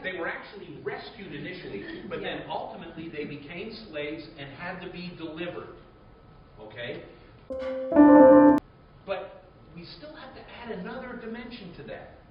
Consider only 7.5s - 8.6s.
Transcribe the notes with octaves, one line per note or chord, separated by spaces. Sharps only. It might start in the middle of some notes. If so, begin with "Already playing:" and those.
Already playing: C4
E4
D4
C4
D4
C4
C4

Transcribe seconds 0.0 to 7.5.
They were actually rescued initially, but then ultimately they became slaves and had to be delivered. Okay,